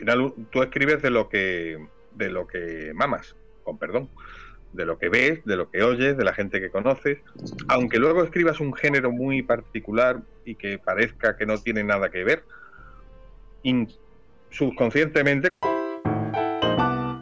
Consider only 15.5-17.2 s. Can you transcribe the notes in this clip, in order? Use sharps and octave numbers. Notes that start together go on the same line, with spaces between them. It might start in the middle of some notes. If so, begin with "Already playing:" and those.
E4 G4 C5 E5 B5
G#1 A2
E4 A4 F#5 G5
A#1 G#3 A#3 D#4 C5 F#7
C2 B3 A5 D6 F#6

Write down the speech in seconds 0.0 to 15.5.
final tú escribes de lo que de lo que mamas, con perdón, de lo que ves, de lo que oyes, de la gente que conoces, aunque luego escribas un género muy particular y que parezca que no tiene nada que ver, subconscientemente,